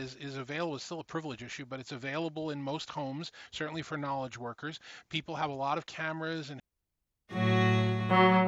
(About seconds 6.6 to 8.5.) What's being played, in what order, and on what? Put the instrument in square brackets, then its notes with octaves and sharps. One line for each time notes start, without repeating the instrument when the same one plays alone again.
[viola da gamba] A2 F#3 F#4
[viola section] F#3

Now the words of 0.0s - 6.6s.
is is available. It's still a privilege issue, but it's available in most homes, certainly for knowledge workers. People have a lot of cameras and